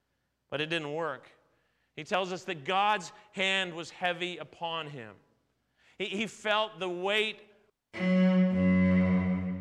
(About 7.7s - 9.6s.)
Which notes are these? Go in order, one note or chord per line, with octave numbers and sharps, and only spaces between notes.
F#3
F#2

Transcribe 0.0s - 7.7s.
But it didn't work. He tells us that God's hand was heavy upon him. He, he felt the weight